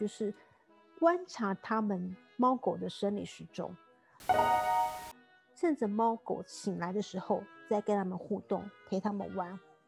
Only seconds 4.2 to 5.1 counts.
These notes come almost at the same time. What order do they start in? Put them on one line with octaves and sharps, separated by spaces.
F#5 D#5 A#5